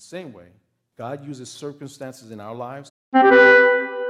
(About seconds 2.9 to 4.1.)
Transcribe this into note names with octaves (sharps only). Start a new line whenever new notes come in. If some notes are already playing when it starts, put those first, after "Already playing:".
C4
G4
B4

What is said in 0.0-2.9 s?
same way, God uses circumstances in our lives